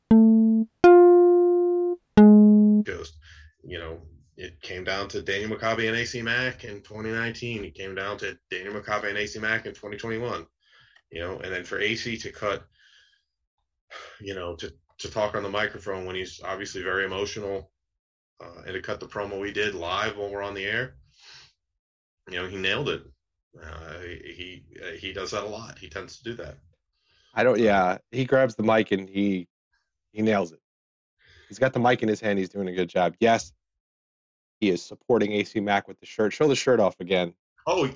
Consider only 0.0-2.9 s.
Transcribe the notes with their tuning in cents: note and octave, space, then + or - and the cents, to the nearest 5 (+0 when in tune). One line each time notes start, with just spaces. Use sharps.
A3 +20
F4 +15
G#3 +20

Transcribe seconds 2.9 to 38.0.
Coast. You know, it came down to Daniel Makabe and AC Mack in 2019. It came down to Daniel Makabe and AC Mack in 2021. You know, and then for AC to cut, you know, to to talk on the microphone when he's obviously very emotional, uh, and to cut the promo we did live when we're on the air. You know, he nailed it. Uh, he he does that a lot. He tends to do that. I don't. Yeah, he grabs the mic and he he nails it. He's got the mic in his hand. He's doing a good job. Yes, he is supporting AC Mack with the shirt. Show the shirt off again. Oh,